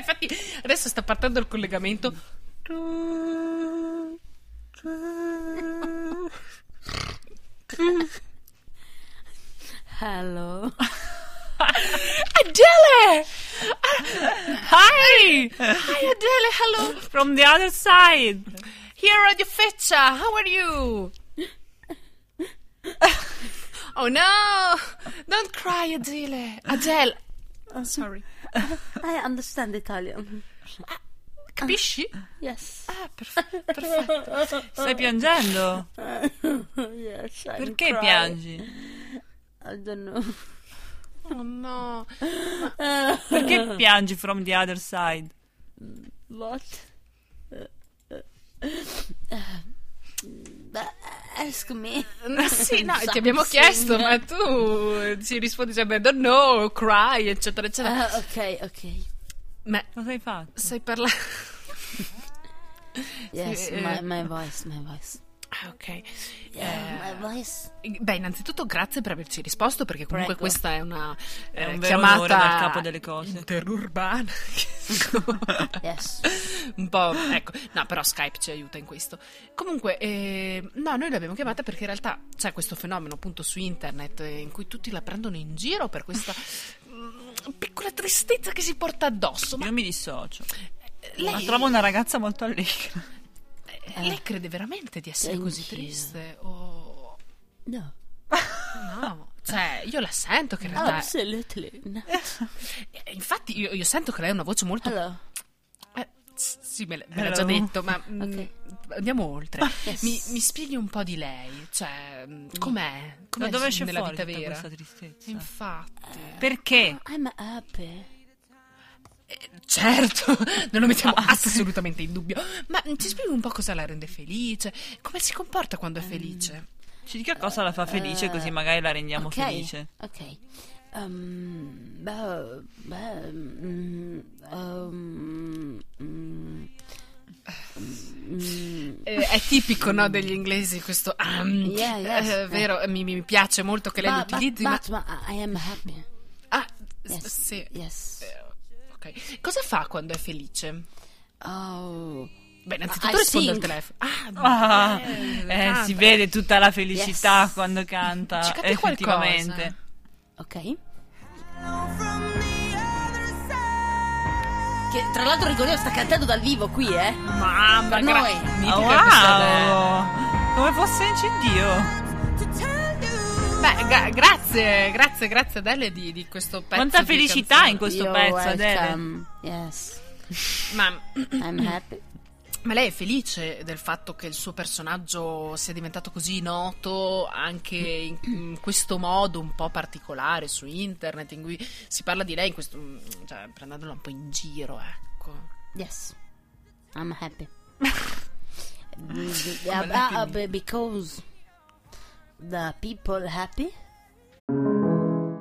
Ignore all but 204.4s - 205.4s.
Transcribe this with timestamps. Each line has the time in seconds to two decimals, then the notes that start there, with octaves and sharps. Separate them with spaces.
204.49 C#3
204.65 G#3
204.82 E3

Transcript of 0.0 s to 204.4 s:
infatti, adesso sta partendo il collegamento. Hello. Adele! Hi! Hi, Adele, hello. From the other side! Here at your feccia. How are you? oh no! Don't cry, Adele. Adele. Oh, sorry. I understand Italian. Capisci? Yes. Ah, perf- perfetto. Stai piangendo? yes I'm Perché crying. piangi? I don't know. Oh no. Perché piangi from the other side? What? Beh, ask me. Ma sì, no, ti abbiamo chiesto, ma tu ci rispondi sempre don't know, cry, eccetera, eccetera. Ah, ok, ok. Ma Cosa hai fatto? sai parlare? Yes, Sì, my, eh. my voice, my voice. Ah, ok. Yeah, Eh, my voice. Beh, innanzitutto grazie per averci risposto perché comunque Prego. questa è una È eh, un chiamata dal capo delle cose. interurbana. Yes. un po', ecco, no, però Skype ci aiuta in questo. Comunque, eh, no, noi l'abbiamo chiamata perché in realtà c'è questo fenomeno appunto su internet eh, in cui tutti la prendono in giro per questa mm, piccola tristezza che si porta addosso. Ma Io mi dissocio. Lei, La trovo una ragazza molto allegra. eh, lei crede veramente di essere così Anch'io. triste? O No. no? Cioè, io la sento che in realtà. Absolutely. No. Eh, Infatti, io, io sento che lei ha una voce molto. Hello. Eh, sì, me, l- me l'ha già detto, ma mm, Ok. andiamo oltre. Yes. Mi, mi spieghi un po' di lei, cioè, mm, com'è? Com'è Da dove esce nella fuori vita tutta vera? questa tristezza? Infatti, Perché? I'm happy. Eh, certo, non lo mettiamo assolutamente in dubbio. Ma mm, ci spieghi un po' cosa la rende felice? Come si comporta quando è felice? Ci dica cosa la fa felice, Eh, così magari la rendiamo ok, felice. Ok. Um, beh, beh, mm, um, mm, mm, Eh, è tipico, no, degli inglesi questo. um, Yeah, yes, eh, eh. vero, mi, mi piace molto che lei lo but, but, utilizzi. ma... but, ma I am happy. Ah, s- Yes. sì. Yes. Eh, ok. Cosa fa quando è felice? Oh. Beh, innanzitutto I risponde al telefono. Ah, Ah, eh, eh, si vede tutta la felicità Yes. quando canta. Ci effettivamente. Ok. Che tra l'altro ricordiamo sta cantando dal vivo qui, eh. Mamma Per gra- noi. Oh, wow! Come fosse in CD. Beh, gra- grazie, grazie, grazie Adele di, di questo pezzo. Quanta di felicità canzone. in questo You're pezzo, Adele. welcome. Yes. Ma, I'm happy. ma lei è felice del fatto che il suo personaggio sia diventato così noto anche in, in questo modo un po' particolare su internet, in cui si parla di lei in questo. cioè, prendendola un po' in giro, ecco. Yes. I'm happy. Uh, uh, quindi. because the people happy.